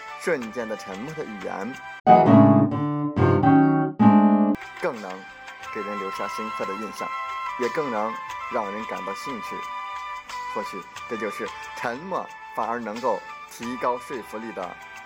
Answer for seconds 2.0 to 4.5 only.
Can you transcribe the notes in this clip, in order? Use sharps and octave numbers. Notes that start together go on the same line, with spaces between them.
E3 F#3 G#4 A#4 D#5 F#5
A2 C#3 G#3 D4 A#4 E5
D3
G2 C3 F3 C4 D#4
D#3 F#3 C#4 G5
G#3 A3 C4 D4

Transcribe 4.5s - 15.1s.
更能给人留下深刻的印象，也更能。让人感到兴趣，或许这就是沉默反而能够提高说服力的